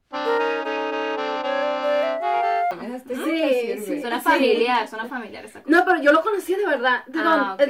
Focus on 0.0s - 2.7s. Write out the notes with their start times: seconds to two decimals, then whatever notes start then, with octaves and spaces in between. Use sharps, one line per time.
0.13 C4 D4
0.25 A#4
0.39 C#4 D#4
0.65 C#4 D#4 A4
0.91 C#4 D#4
1.17 C4 D4
1.43 C4 D4 C#5
1.63 D5
1.82 D5
2.03 E5
2.22 F#4 G#4 F5
2.33 A#4
2.42 G4 A4